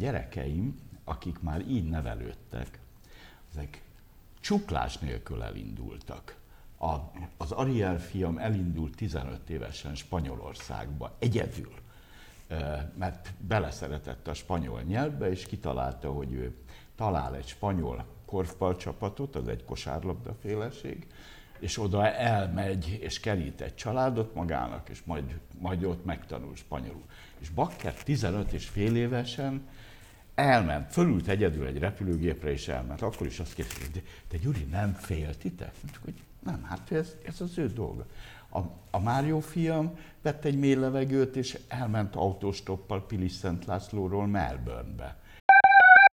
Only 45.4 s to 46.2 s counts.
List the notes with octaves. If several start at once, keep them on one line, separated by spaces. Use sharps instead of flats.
G5
G5
F#5
G5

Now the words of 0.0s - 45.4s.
gyerekeim, akik már így nevelődtek, ezek csuklás nélkül elindultak. A, az Ariel fiam elindult 15 évesen Spanyolországba, egyedül, mert beleszeretett a spanyol nyelvbe, és kitalálta, hogy ő talál egy spanyol korfbal csapatot, az egy kosárlabda féleség, és oda elmegy, és kerít egy családot magának, és majd, majd ott megtanul spanyolul. És Bakker 15 és fél évesen elment, fölült egyedül egy repülőgépre, és elment. Akkor is azt kérdezte, hogy te Gyuri, nem féltitek? Mondjuk, hogy nem, hát ez, ez az ő dolga. A, a Mário fiam vett egy mély levegőt, és elment autóstoppal Pilis Szent Lászlóról Melbournebe.